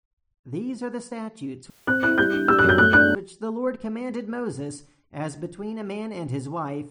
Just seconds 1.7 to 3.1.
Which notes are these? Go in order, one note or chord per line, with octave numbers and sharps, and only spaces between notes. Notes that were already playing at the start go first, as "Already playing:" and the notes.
C4 F#6
E4 F#6
G3 G6
D4
G3 E6
F#6
F#2 G6
A3 F#6
D4 F#6